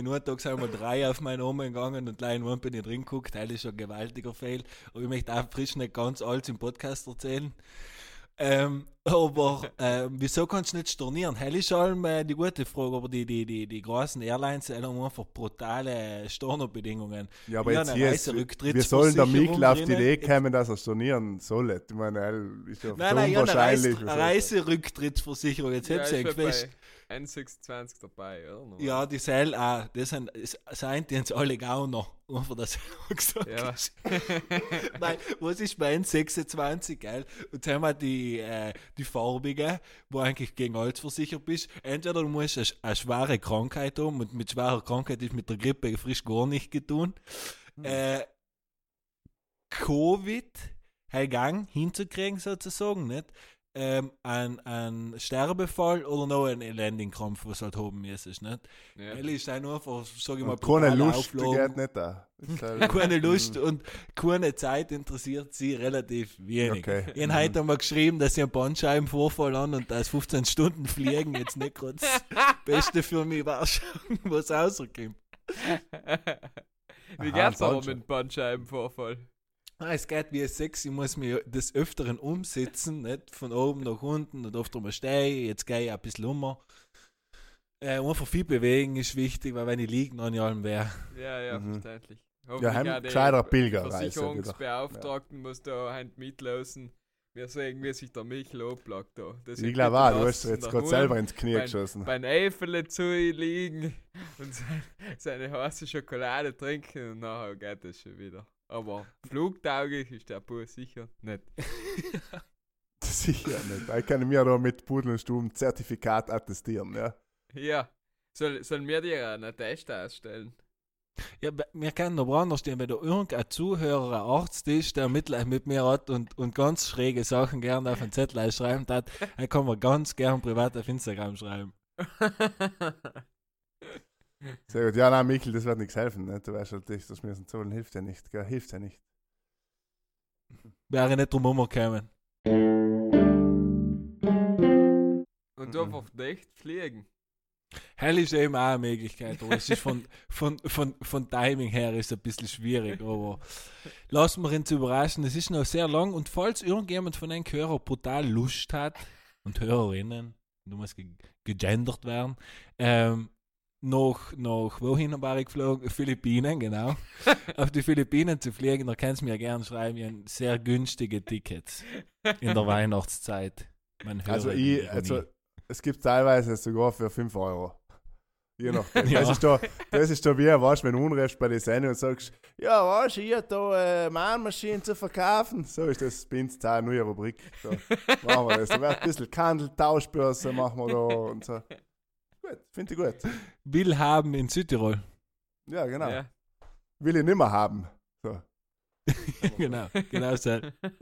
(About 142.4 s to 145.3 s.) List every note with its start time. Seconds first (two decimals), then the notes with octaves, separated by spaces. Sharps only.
142.46 A2
143.13 D2 G3 A3 D4
144.23 G3 G#3
144.58 F3 C4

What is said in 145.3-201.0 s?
Und Mhm. einfach nicht fliegen. Hell ist eben auch eine Möglichkeit, aber es ist von, von, von, von Timing her ist es ein bisschen schwierig, aber lassen wir uns überraschen. Es ist noch sehr lang und falls irgendjemand von den Hörern brutal Lust hat und Hörerinnen, du musst ge gegendert werden, ähm, noch, noch wohin war ich geflogen? Philippinen, genau. Auf die Philippinen zu fliegen, da kannst du mir gerne schreiben, ich habe sehr günstige Tickets in der Weihnachtszeit. Also, die ich, also, es gibt teilweise sogar für 5 Euro. Je nachdem. Ja. Das, ist da, das ist da wie, weißt, wenn du unrecht bei der Sendung und sagst, ja, weißt du, ich hab da äh, Mahnmaschinen zu verkaufen. So ist das uns eine neue Rubrik. So, machen wir das. Da wird ein bisschen Kandeltauschbörse machen wir da und so. Gut, finde ich gut. Will haben in Südtirol. Ja, genau. Ja. Will ich nimmer haben. So. genau, genau so.